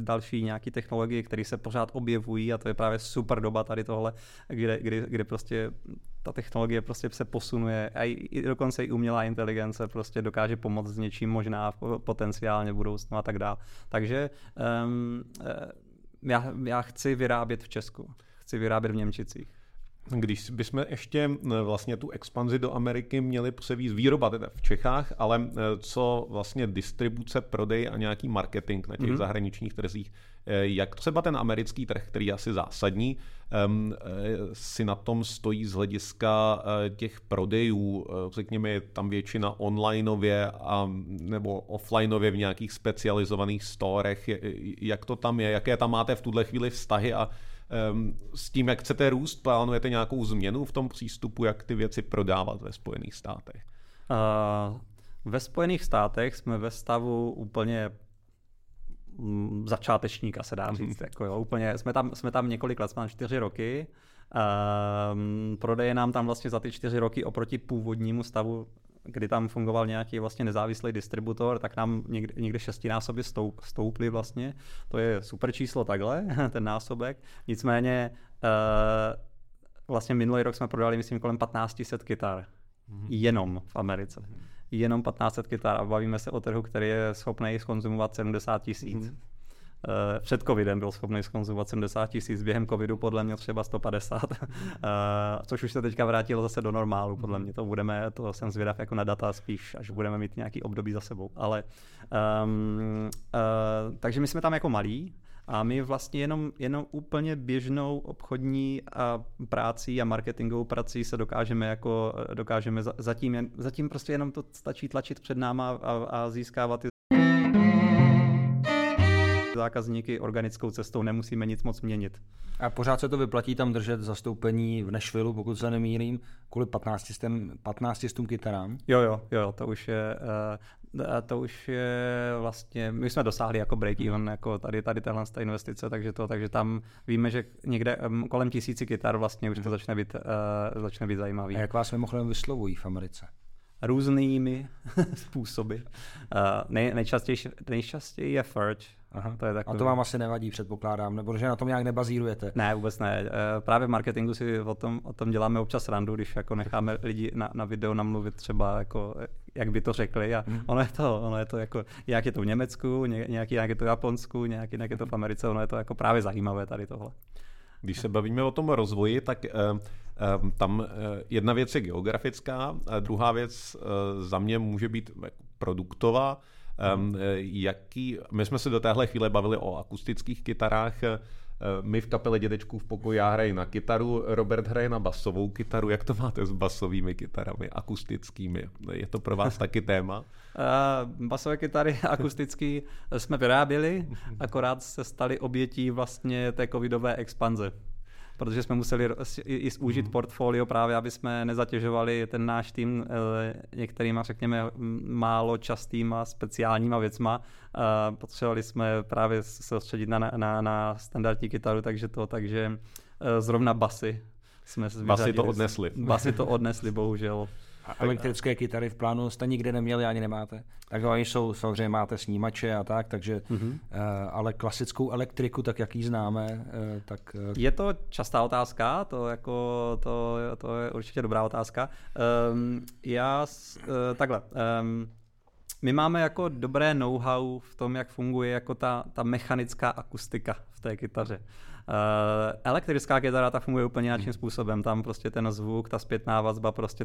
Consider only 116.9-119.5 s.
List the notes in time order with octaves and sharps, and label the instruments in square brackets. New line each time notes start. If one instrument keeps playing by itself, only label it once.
[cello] E3 [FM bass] C4
[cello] A2 F3 [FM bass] G#3
[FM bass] C3
[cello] D4 D#5
[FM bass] F#2 [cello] D#4 G4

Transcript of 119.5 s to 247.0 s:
zákazníky organickou cestou, nemusíme nic moc měnit. A pořád se to vyplatí tam držet zastoupení v Nashville, pokud se nemýlím, kvůli 15, 15 kytarám? Jo, jo, jo, to už je, uh, to už je vlastně, my jsme dosáhli jako break-even, jako tady, tady tahle investice, takže to, takže tam víme, že někde kolem tisíci kytar vlastně už to začne být, uh, začne být zajímavý. A jak vás mimochodem vyslovují v Americe? Různými způsoby. Uh, nej, nejčastěji, nejčastěji je Furch. Aha. To je takový... A to vám asi nevadí, předpokládám, nebo že na tom nějak nebazírujete? Ne, vůbec ne. Uh, právě v marketingu si o tom, o tom děláme občas randu, když jako necháme lidi na, na video namluvit třeba, jako, jak by to řekli. A hmm. ono je to, ono je to jako, nějak je to v Německu, nějaký, nějak je to v Japonsku, nějaký, nějak je to v Americe, ono je to jako právě zajímavé tady tohle. Když se bavíme o tom rozvoji, tak uh, uh, tam uh, jedna věc je geografická, druhá věc za mě může být produktová. Um, jaký, my jsme se do téhle chvíle bavili o akustických kytarách, my v kapele Dědečků v pokoji já hraji na kytaru, Robert hraje na basovou kytaru. Jak to máte s basovými kytarami, akustickými? Je to pro vás taky téma? Uh, basové kytary akustický jsme vyráběli, akorát se stali obětí vlastně té covidové expanze protože jsme museli i zúžit mm. portfolio právě, aby jsme nezatěžovali ten náš tým eh, některýma, řekněme, málo častýma speciálníma věcma. Potřebovali jsme právě se soustředit na, na, na standardní kytaru, takže to, takže eh, zrovna basy jsme Basy to odnesli. Basy to odnesli, bohužel. Elektrické kytary v plánu jste nikdy neměli, ani nemáte. Tak oni jsou, samozřejmě máte snímače a tak, takže, mm-hmm. uh, ale klasickou elektriku, tak jak ji známe, uh, tak... Uh... Je to častá otázka, to, jako, to, to je určitě dobrá otázka. Um, já, uh, takhle, um, my máme jako dobré know-how v tom, jak funguje jako ta, ta mechanická akustika v té kytaře. Elektrická kytara ta funguje úplně jiným způsobem, tam prostě ten zvuk, ta zpětná vazba, prostě